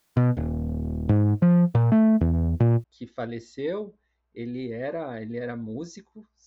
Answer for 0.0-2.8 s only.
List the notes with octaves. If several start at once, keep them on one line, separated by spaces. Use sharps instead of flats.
B2
D#1
G#2
F3
A#2
A3
E2
A#2